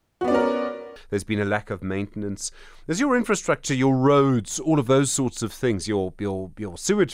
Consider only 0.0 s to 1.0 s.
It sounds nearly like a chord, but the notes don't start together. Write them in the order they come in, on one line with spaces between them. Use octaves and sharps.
F#4 B3 D5 C#4 A#4